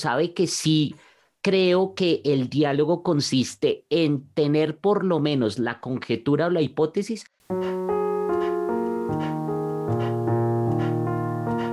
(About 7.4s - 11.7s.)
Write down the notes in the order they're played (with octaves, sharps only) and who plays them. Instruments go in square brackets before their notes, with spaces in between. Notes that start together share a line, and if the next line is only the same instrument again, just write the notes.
[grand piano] F#3
G#4
F4
A#3
D#3
G#4
A#2
A#2
D#3
F4
A#3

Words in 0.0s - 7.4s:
sabe que sí creo que el diálogo consiste en tener por lo menos la conjetura o la hipótesis